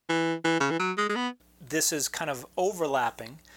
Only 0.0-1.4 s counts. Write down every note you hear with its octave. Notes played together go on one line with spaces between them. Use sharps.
E3
E3
C#3
E3
F#3
G#3
G#3
B3